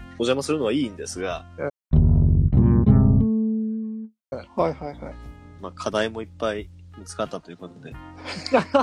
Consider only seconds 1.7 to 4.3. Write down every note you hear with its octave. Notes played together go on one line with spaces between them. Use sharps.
F#1 D#2
C2 F#2 A#2
D#1 G2 C3 G#3
A3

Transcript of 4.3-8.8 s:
はいはいはい。まあ課題もいっぱい見つかったということで。